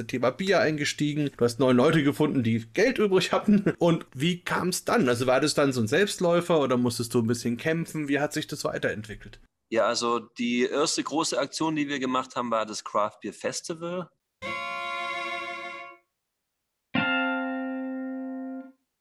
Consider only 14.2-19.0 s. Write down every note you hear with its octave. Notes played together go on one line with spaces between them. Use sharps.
F4 C#5
C4 F5 A5